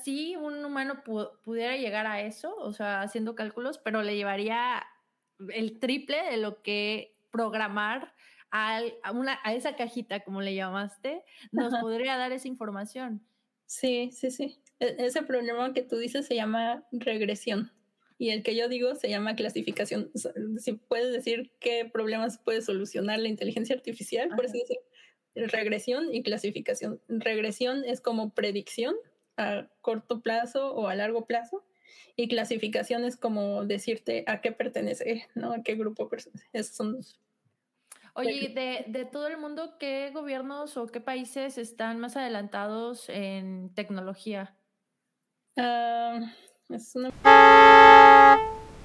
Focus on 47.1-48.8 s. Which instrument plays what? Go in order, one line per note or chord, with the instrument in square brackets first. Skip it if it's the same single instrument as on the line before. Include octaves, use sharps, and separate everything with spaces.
[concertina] C#4 G#4 [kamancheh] A4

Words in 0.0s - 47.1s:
sí un humano pudiera llegar a eso, o sea, haciendo cálculos, pero le llevaría el triple de lo que programar a, una, a esa cajita, como le llamaste, nos podría dar esa información. Sí, sí, sí. E, ese problema que tú dices se llama regresión y el que yo digo se llama clasificación. Si puedes decir qué problemas puede solucionar la inteligencia artificial, por así decirlo, regresión y clasificación. Regresión es como predicción a corto plazo o a largo plazo y clasificación es como decirte a qué pertenece, ¿no? A qué grupo pertenece. Esos son Oye, de, de, todo el mundo, ¿qué gobiernos o qué países están más adelantados en tecnología? Ah, es una